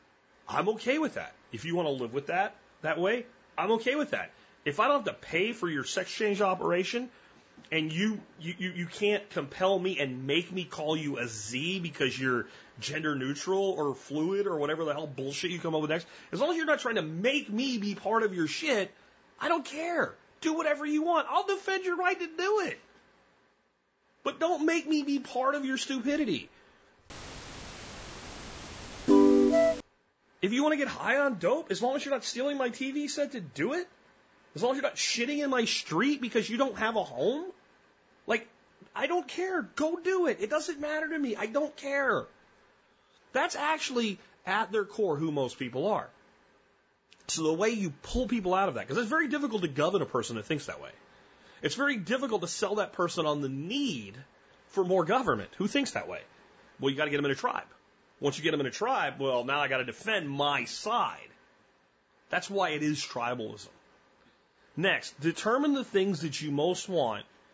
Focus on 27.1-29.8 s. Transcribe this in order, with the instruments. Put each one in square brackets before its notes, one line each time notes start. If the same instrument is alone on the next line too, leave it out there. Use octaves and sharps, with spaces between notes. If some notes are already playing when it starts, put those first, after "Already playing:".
[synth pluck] B3 D4 B4 [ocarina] G4
[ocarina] E5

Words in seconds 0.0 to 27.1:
I'm okay with that. If you want to live with that that way, I'm okay with that. If I don't have to pay for your sex change operation and you, you, you can't compel me and make me call you a Z because you're gender neutral or fluid or whatever the hell bullshit you come up with next, as long as you're not trying to make me be part of your shit, I don't care. Do whatever you want. I'll defend your right to do it. But don't make me be part of your stupidity.